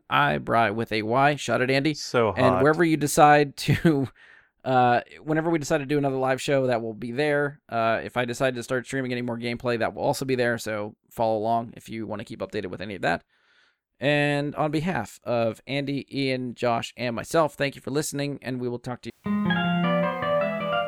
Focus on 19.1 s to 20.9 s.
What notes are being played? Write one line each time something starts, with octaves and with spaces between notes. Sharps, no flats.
G#3
F3 G#5
F5
F3
B3 D5
B3 C5
E3 D5
G#3 E5
E3 D5
F5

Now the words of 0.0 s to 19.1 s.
I, Bry with a Y. Shout it, Andy. So hot. And wherever you decide to, uh, whenever we decide to do another live show, that will be there. Uh, if I decide to start streaming any more gameplay, that will also be there. So follow along if you want to keep updated with any of that. And on behalf of Andy, Ian, Josh, and myself, thank you for listening, and we will talk to